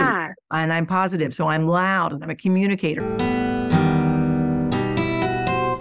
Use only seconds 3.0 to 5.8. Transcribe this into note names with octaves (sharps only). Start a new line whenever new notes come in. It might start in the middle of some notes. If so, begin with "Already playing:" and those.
Already playing: A2 G3
B3
E2 D#3 G3
B2 G3 D#4
E4
F#4
C5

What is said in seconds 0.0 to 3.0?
yeah. and i'm positive so i'm loud and i'm a communicator